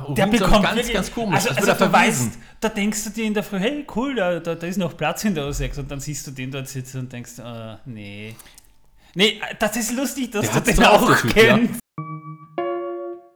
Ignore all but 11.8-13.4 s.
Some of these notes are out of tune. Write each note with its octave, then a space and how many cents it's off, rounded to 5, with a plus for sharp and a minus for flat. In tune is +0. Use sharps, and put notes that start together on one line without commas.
D#3 +0 D6 -45
F4 +0 C#5 +25 F5 +0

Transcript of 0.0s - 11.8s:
Urin, der bekommt ganz, wirklich, ganz komisch. Also, als also er du weißt, da denkst du dir in der Früh, hey, cool, da, da, da ist noch Platz in der U6 und dann siehst du den dort sitzen und denkst, äh, nee. Nee, das ist lustig, dass Der du den auch Typ, kennst.